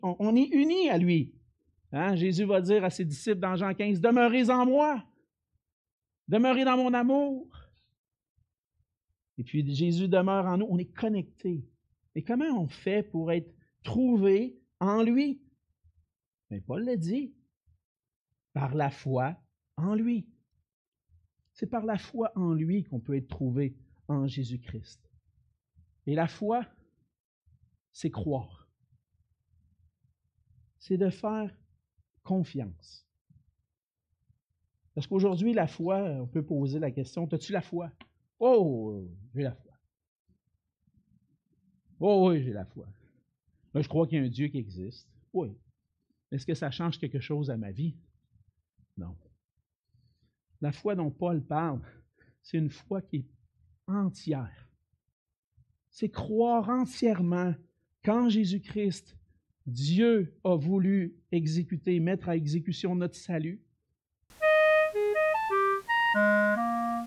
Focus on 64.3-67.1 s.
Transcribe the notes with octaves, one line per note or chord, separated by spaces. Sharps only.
D#5
G#4
D#5
A5
G4
A#5
G#3
A#3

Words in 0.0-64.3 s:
On, est unis à lui. Hein? Jésus va dire à ses disciples dans Jean 15, Demeurez en moi Demeurez dans mon amour. Et puis Jésus demeure en nous. On est connecté. Et comment on fait pour être trouvé en lui? Mais Paul l'a dit. Par la foi en lui. C'est par la foi en lui qu'on peut être trouvé en Jésus-Christ. Et la foi, c'est croire. C'est de faire confiance. Parce qu'aujourd'hui, la foi, on peut poser la question, as-tu la foi? Oh, j'ai la foi. Oh oui, j'ai la foi. Moi, je crois qu'il y a un Dieu qui existe. Oui. Est-ce que ça change quelque chose à ma vie? Non. La foi dont Paul parle, c'est une foi qui est entière. C'est croire entièrement qu'en Jésus-Christ, Dieu a voulu exécuter, mettre à exécution notre salut.